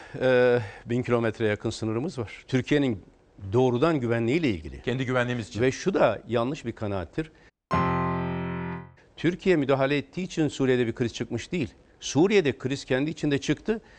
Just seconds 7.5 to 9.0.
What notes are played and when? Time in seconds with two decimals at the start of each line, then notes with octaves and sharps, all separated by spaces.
7.71 F2 C3 C6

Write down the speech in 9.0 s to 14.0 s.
Türkiye müdahale ettiği için Suriye'de bir kriz çıkmış değil. Suriye'de kriz kendi içinde çıktı.